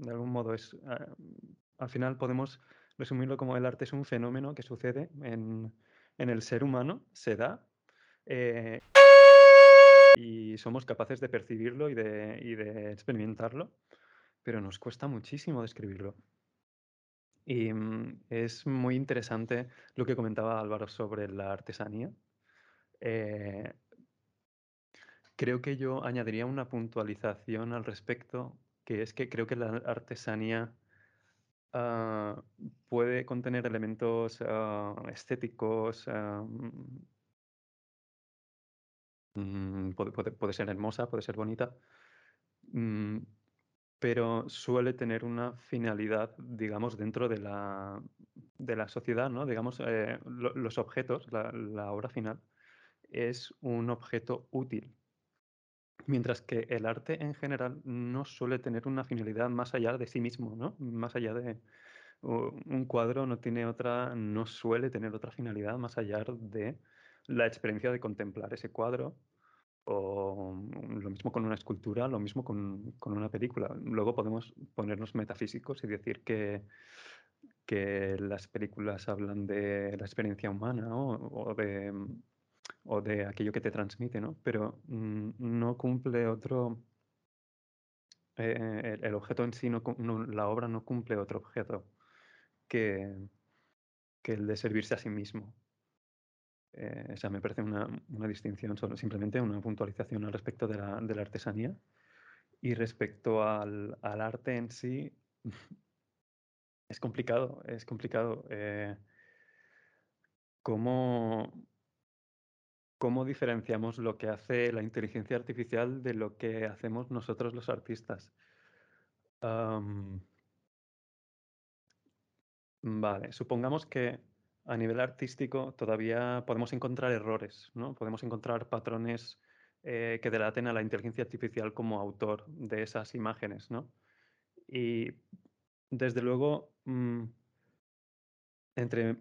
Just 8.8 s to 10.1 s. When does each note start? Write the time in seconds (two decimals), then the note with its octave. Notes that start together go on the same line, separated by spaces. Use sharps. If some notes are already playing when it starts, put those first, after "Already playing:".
8.95 C#5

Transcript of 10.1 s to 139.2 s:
y somos capaces de percibirlo y de, y de, experimentarlo, pero nos cuesta muchísimo describirlo. Y mm, es muy interesante lo que comentaba Álvaro sobre la artesanía. Eh, creo que yo añadiría una puntualización al respecto, que es que creo que la artesanía uh, puede contener elementos uh, estéticos, uh, puede, puede, puede, ser hermosa, puede ser bonita, um, pero suele tener una finalidad, digamos, dentro de la, de la sociedad, ¿no? Digamos, eh, lo, los objetos, la obra final, es un objeto útil, mientras que el arte en general no suele tener una finalidad más allá de sí mismo, ¿no? Más allá de un cuadro no tiene otra, no suele tener otra finalidad más allá de la experiencia de contemplar ese cuadro o lo mismo con una escultura, lo mismo con, con una película. Luego podemos ponernos metafísicos y decir que, que las películas hablan de la experiencia humana o, o de o de aquello que te transmite, ¿no? Pero mm, no cumple otro, eh, el, objeto en sí, no, la obra no cumple otro objeto que, el de servirse a sí mismo. Eh, o sea, me parece una, una, distinción, simplemente una puntualización al respecto de la, de la artesanía. Y respecto al, al, arte en sí, es complicado, es complicado. Eh, ¿Cómo, ¿Cómo diferenciamos lo que hace la inteligencia artificial de lo que hacemos nosotros los artistas? Vale, supongamos que a nivel artístico todavía podemos encontrar errores, ¿no? Podemos encontrar patrones eh, que delaten a la inteligencia artificial como autor de esas imágenes, ¿no? Y desde luego, mmm, entre